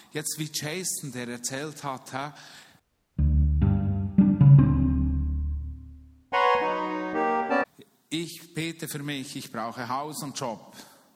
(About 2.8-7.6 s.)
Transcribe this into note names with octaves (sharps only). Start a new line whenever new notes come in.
D2
G2
G3 D4
C#3
D1 C4 D4
B4 C#5 F#5 G#5 A#5 C6
F#3 D#4
A#3 G4
B3 C#4 D5 A5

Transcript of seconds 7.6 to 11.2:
ich bete für mich, ich brauche Haus und Job.